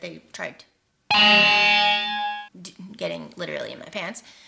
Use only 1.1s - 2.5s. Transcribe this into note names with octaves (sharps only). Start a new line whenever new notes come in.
G#5 C6